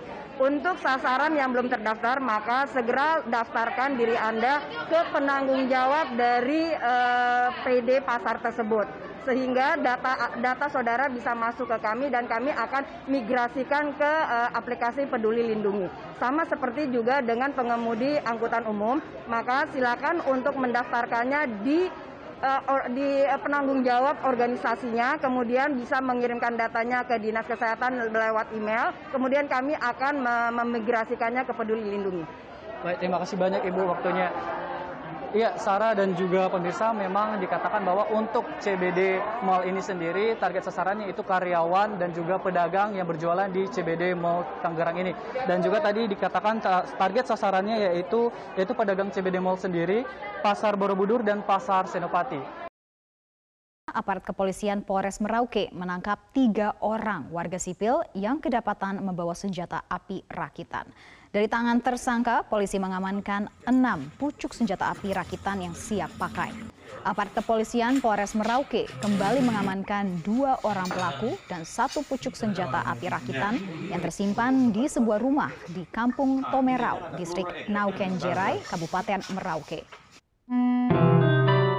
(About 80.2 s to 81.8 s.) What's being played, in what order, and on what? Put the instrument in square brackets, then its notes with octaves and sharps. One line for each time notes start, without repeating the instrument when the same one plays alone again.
[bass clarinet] B3
[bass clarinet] C3 [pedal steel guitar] E3 F3
[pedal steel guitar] D#4
F#3 D5 B5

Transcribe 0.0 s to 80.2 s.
Untuk sasaran yang belum terdaftar, maka segera daftarkan diri Anda ke penanggung jawab dari eh, PD pasar tersebut sehingga data data saudara bisa masuk ke kami dan kami akan migrasikan ke uh, aplikasi Peduli Lindungi. Sama seperti juga dengan pengemudi angkutan umum, maka silakan untuk mendaftarkannya di uh, di uh, penanggung jawab organisasinya, kemudian bisa mengirimkan datanya ke Dinas Kesehatan lewat email, kemudian kami akan memigrasikannya ke Peduli Lindungi. Baik, terima kasih banyak Ibu waktunya. Iya, Sarah dan juga pemirsa memang dikatakan bahwa untuk CBD Mall ini sendiri target sasarannya itu karyawan dan juga pedagang yang berjualan di CBD Mall Tangerang ini. Dan juga tadi dikatakan target sasarannya yaitu yaitu pedagang CBD Mall sendiri, Pasar Borobudur dan Pasar Senopati. Aparat kepolisian Polres Merauke menangkap tiga orang warga sipil yang kedapatan membawa senjata api rakitan. Dari tangan tersangka, polisi mengamankan enam pucuk senjata api rakitan yang siap pakai. Aparat kepolisian Polres Merauke kembali mengamankan dua orang pelaku dan satu pucuk senjata api rakitan yang tersimpan di sebuah rumah di Kampung Tomerau, Distrik Naukenjerai, Kabupaten Merauke.